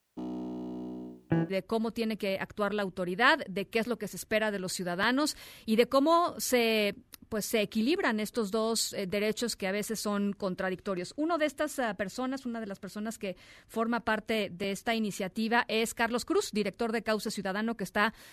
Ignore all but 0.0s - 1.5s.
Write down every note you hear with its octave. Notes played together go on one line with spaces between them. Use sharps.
B1
D#2 E3